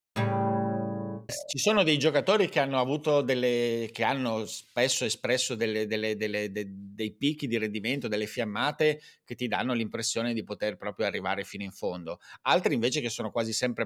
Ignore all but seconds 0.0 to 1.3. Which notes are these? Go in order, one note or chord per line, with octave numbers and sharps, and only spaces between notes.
A2 C#3 G3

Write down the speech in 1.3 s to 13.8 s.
ci sono dei giocatori che hanno avuto delle... che hanno spesso espresso delle, delle, delle, de, dei picchi di rendimento, delle fiammate che ti danno l'impressione di poter proprio arrivare fino in fondo. Altri invece che sono quasi sempre